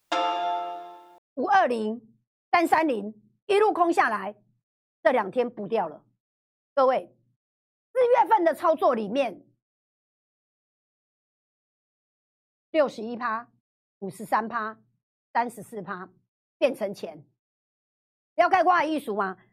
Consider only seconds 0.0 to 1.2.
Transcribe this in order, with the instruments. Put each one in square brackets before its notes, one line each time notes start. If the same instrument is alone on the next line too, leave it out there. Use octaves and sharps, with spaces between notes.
[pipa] F3 A4 F5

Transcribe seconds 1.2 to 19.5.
五二零三三零一路空下来，这两天补掉了。各位，四月份的操作里面。六十一趴，五十三趴，三十四趴，变成钱。要盖挂艺术吗？